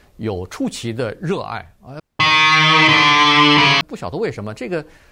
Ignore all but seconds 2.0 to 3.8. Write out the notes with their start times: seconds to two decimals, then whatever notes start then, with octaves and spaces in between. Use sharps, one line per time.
2.20 D#3
2.89 D3
3.58 C#3